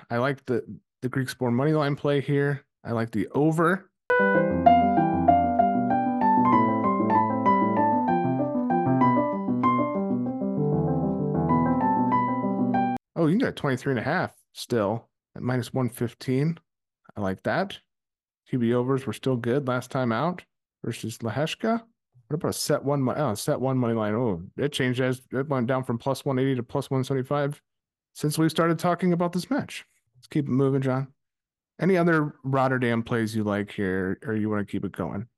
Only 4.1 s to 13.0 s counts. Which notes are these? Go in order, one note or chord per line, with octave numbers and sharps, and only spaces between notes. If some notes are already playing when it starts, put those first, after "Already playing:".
Already playing: B4
G3
E3 C5
F2
B3 F5
G3
E3 G5
F2
D4 F5
B3
G3 F5
B2
D4 G5
B3
G3 A5
B2
C6
A2 B5
C4
G3 C6
A2
A5
A2 B5
C4
G3 B5
A2
D4 A5
B3
F3 G5
C3
D4
B3
F3 G5
C3
B2 B5
D4
G3
B2
B2 C6
D4
G3
B2
C4
G3
D3
E2
C4
G3
D3
E2
B2 B5
C4
G3 A5
B2
B2 B5
C4
G3
B2
G5